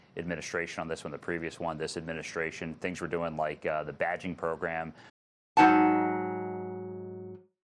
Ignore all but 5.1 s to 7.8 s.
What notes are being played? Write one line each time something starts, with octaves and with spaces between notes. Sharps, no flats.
G#2 F#3 D#4 F#5 A5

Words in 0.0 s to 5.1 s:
administration on this one, the previous one, this administration. Things we're doing like uh, the badging program